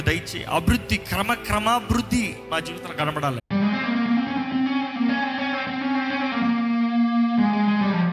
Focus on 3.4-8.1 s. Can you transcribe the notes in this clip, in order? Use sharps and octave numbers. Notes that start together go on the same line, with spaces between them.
G3
G#3
C4
A#3
A#3
A#3
C4
C#4
C4
C4
C#4
C4
A#3
C#4
C4
C#4
C4
C4
C#4
C4
C#4
C4
A#3
A#3
G#3
G#3
G#3
G3
F3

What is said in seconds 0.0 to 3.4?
దయచే అభివృద్ధి క్రమక్రమాభివృద్ధి మా జీవితంలో కనబడాలి